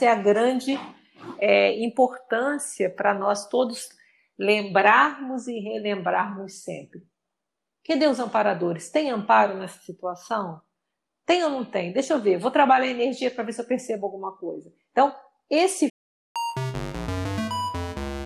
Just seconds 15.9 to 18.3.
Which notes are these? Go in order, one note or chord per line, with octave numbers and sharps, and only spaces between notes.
A#5
C3
G1
A#1
F#2
G2
A3
B5
F2
C#2